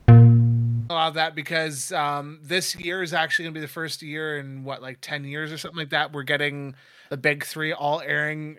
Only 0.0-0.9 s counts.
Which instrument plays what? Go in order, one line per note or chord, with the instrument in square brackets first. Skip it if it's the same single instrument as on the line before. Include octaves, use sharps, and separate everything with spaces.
[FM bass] A#2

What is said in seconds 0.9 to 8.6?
a lot of that because um, this year is actually gonna be the first year in what like ten years or something like that. We're getting the big three all airing